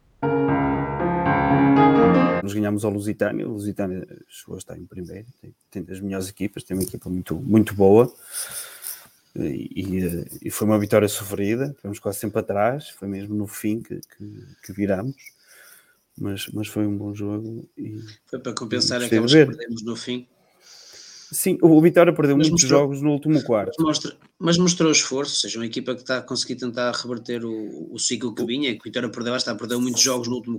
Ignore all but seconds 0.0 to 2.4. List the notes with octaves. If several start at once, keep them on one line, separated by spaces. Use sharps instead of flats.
C#3 A#4
C#2
C#2
F3
C#2
C#3
D#3 G#4
A#3
F2
C4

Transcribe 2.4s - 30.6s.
Nós ganhamos ao Lusitânia, o Lusitânia chegou a estar em primeiro, tem, tem das melhores equipas, tem uma equipa muito, muito boa e, e, foi uma vitória sofrida, tivemos quase sempre atrás, foi mesmo no fim que, que, que viramos, mas, mas foi um bom jogo. E, foi para compensar aquelas que perdemos no fim. Sim, o Vitória perdeu mas muitos mostrou, jogos no último quarto. Mas, mostra, mas mostrou esforço, ou seja, uma equipa que está a conseguir tentar reverter o, o ciclo que vinha, que o Vitória perdeu, está, perdeu muitos jogos no último